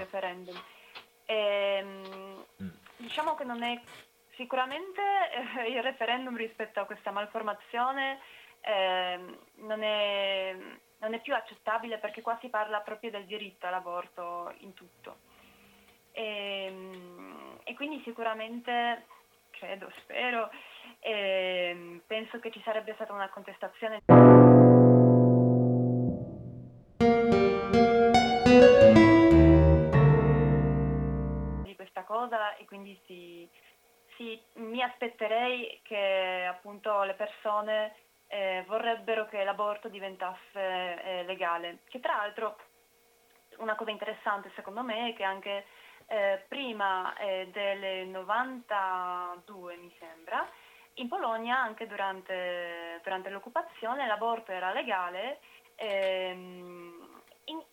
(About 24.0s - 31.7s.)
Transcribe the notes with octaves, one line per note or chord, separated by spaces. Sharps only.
B2 F3 B3 D4 E4 G#4
A#3
G3
A#3
F#5
B3
C#5
A2
E4
D#2
C2 D3 A#3 E6 A#6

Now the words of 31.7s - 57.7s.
di questa cosa e quindi si, si- mi aspetterei che appunto le persone eh, vorrebbero che l'aborto diventasse eh, legale. Che tra l'altro una cosa interessante secondo me è che anche eh, prima eh, del 92 mi sembra, in Polonia anche durante, durante l'occupazione l'aborto era legale ehm, in,